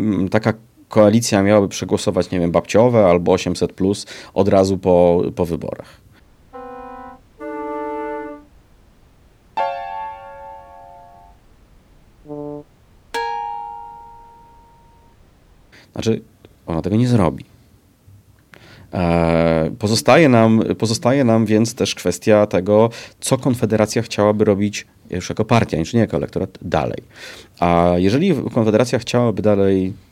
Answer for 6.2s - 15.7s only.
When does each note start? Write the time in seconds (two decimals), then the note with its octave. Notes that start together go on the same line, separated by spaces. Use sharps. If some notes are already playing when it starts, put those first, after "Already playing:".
6.53 B3 C4 B4
7.40 D4 D#4 A4
9.57 C#5 F5 G5 A5
12.26 D3
13.14 A#4 G#5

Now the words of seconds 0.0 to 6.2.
taka koalicja miałaby przegłosować, nie wiem, babciowe albo 800 plus od razu po, po wyborach.